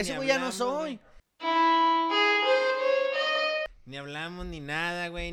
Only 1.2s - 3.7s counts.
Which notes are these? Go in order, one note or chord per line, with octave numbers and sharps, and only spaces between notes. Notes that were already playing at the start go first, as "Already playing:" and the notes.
E4
G#4
C5
C#5
D#5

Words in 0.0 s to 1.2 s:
Ese güey ya no soy.